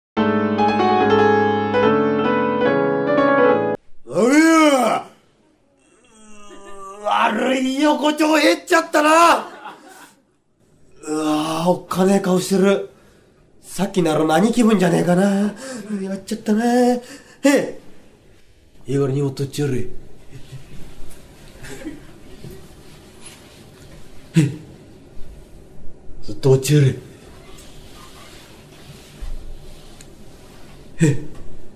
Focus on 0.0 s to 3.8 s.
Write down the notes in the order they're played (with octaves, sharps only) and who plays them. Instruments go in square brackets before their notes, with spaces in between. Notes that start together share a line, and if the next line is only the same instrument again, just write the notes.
[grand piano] G#2 G#3 A3 D4 A4
G#4 G#5
G#4 G#5
F#4 F#5
G#4
G#2 G#3 C#4 G#4
A4
G#4
B4
D3 A3 C#4 A4
A4
B3 B4
B4
C#3 E3 G#3 B3 C#4 C#5
D4 D5
C#4 C#5
C#4 C#5
B3 B4
A4
A2 E3 B3 D4 G#4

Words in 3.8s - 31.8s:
豆屋悪い横丁減っちゃったなうわー、おっかねえ顔してる。さっきなら何気分じゃねえかな。やっちゃったな。へえ。いいから荷物取っちゃる。ずっと落ちる。へ